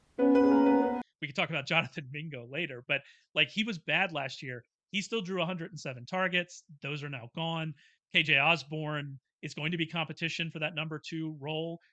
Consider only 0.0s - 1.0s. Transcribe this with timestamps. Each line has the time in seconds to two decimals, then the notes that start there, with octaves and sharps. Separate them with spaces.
0.19 B3 C#4 B4
0.35 B3 B4
0.43 G#4
0.51 A#3 A#4
0.66 B3 B4
0.81 B3 B4